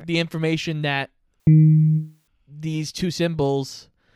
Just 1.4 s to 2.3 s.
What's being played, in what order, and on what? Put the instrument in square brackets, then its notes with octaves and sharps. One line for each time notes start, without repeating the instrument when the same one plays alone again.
[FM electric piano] D#3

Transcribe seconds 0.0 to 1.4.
the information that